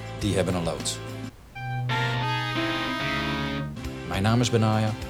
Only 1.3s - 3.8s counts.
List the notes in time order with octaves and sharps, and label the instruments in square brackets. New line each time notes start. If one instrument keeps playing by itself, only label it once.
[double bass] B2 [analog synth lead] G5
[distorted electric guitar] C3 A#3 [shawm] A#4 [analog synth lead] A5
[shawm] D#4 [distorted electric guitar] G#4
[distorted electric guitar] C4 G#4 [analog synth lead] E4
[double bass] D2 [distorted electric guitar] C#3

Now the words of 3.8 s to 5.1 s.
Mijn naam is Benaya